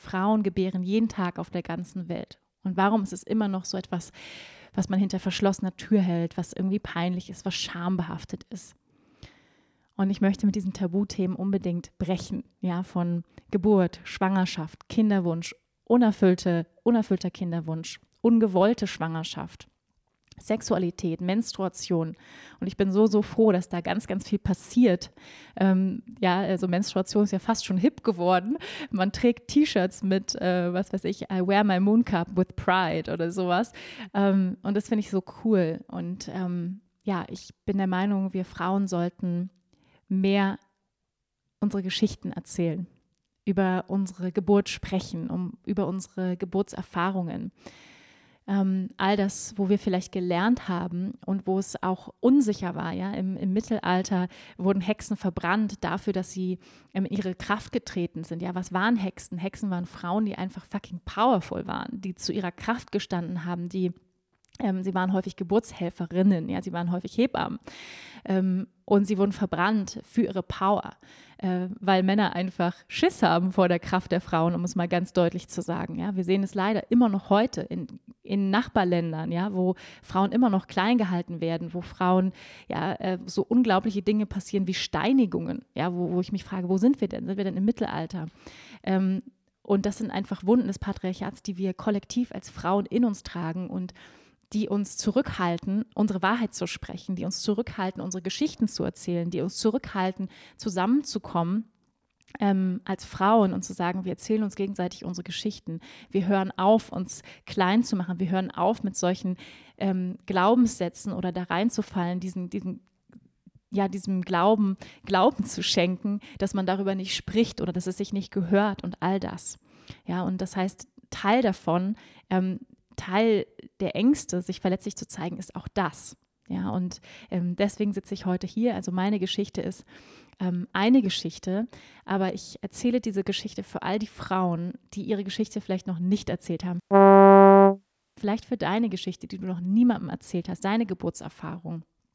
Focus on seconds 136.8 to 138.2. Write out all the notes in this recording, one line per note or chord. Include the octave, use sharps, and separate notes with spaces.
G3